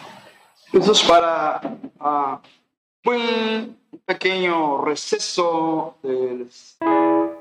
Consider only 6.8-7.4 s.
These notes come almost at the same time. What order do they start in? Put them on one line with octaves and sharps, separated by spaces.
E4 G#4 D5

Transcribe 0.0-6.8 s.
Eso es para uh, un pequeño receso del